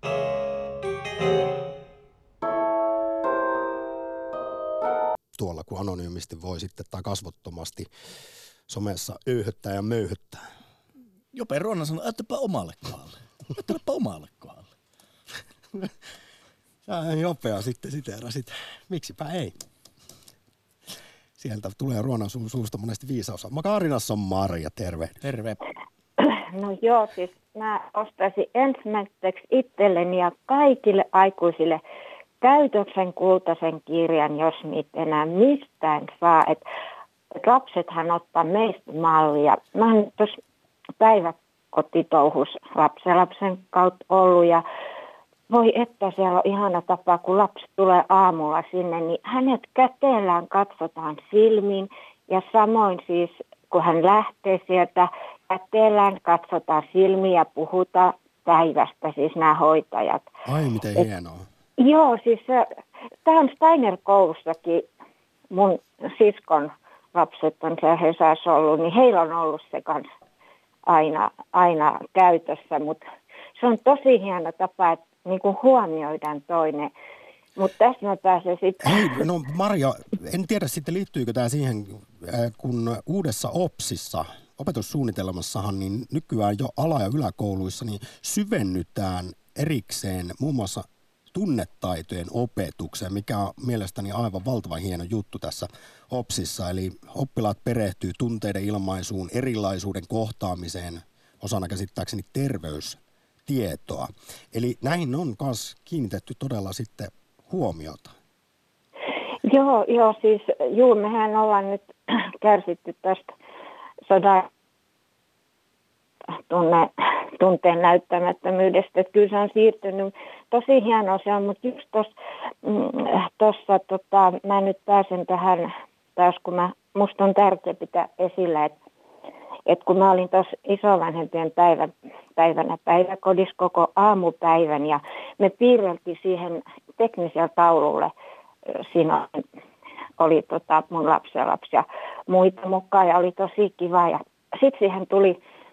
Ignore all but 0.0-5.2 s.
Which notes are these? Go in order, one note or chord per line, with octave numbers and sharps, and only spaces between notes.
C#2 G#3 A#3 C#5 E5
G4 C#6
G#4 D#5
A1 D#2 C#3 C4 G#4 F#5
E4 A4 C#5
G4 A#4 C5
D#6
D#5
A4 A#4 F#5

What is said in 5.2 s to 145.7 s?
tuolla, kun anonyymisti voi sitten tai kasvottomasti somessa öyhöttää ja möyhöttää. Jope Ronna sanoi, ajattelapa omalle kohdalle. Ajattelapa omalle kohdalle. Sä Jopea sitten siteerasit. Miksipä ei. Sieltä tulee Ruonan su- suusta monesti viisaus. Makarinassa on Marja, terve. Terve. No joo, siis mä ostaisin ensimmäiseksi itselleni ja kaikille aikuisille käytöksen kultaisen kirjan, jos niitä enää mistään saa. Et, et lapsethan ottaa meistä mallia. Mä oon tuossa päiväkotitouhus lapsen kautta ollut ja voi että siellä on ihana tapa, kun lapsi tulee aamulla sinne, niin hänet käteellään katsotaan silmiin ja samoin siis kun hän lähtee sieltä, käteellään katsotaan silmiin ja puhutaan päivästä, siis nämä hoitajat. Ai miten Et, hienoa. Joo, siis tämä on Steiner-koulussakin mun siskon lapset on siellä Hesassa ollut, niin heillä on ollut se kanssa aina, aina käytössä, mutta se on tosi hieno tapa, että niin kuin huomioidaan toinen. Mutta tässä mä pääsen sitten... Hei, no Marja, en tiedä sitten liittyykö tämä siihen, äh, kun uudessa OPSissa, opetussuunnitelmassahan, niin nykyään jo ala- ja yläkouluissa, niin syvennytään erikseen muun muassa tunnetaitojen opetukseen, mikä on mielestäni aivan valtavan hieno juttu tässä OPSissa. Eli oppilaat perehtyy tunteiden ilmaisuun, erilaisuuden kohtaamiseen, osana käsittääkseni terveystietoa. Eli näihin on myös kiinnitetty todella sitten huomiota. Joo, joo siis juu, mehän ollaan nyt kärsitty tästä sodan tunne, tunteen näyttämättömyydestä. Että kyllä se on siirtynyt tosi hieno se on, mutta just tuossa, mm, tota, mä nyt pääsen tähän taas, kun mä, musta on tärkeää pitää esillä, että et kun mä olin tuossa isovanhempien päivä, päivänä päiväkodissa koko aamupäivän ja me piirreltiin siihen teknisellä taululle, siinä oli tota mun lapsi ja muita mukaan ja oli tosi kiva ja sitten siihen tuli